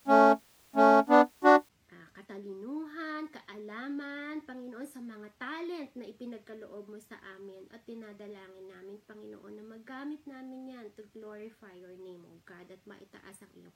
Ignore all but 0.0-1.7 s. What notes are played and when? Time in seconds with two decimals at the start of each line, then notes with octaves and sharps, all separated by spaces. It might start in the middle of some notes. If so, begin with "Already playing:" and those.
0.08 A3 C#4
0.76 A3 C#4
1.09 B3 D4
1.44 D4 F#4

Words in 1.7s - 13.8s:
uh, katalinuhan, kaalaman, Panginoon, sa mga talent na ipinagkaloob mo sa amin at tinadalangin namin, Panginoon, na magamit namin yan to glorify your name, O God, at maitaas ang iyong